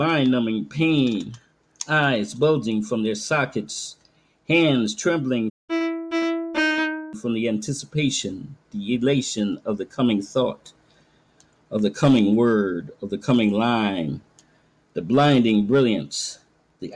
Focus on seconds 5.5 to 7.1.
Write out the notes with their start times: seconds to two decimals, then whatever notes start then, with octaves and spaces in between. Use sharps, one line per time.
5.70 E4
6.12 E4
6.55 D#4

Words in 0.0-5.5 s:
mind numbing pain, eyes bulging from their sockets hands trembling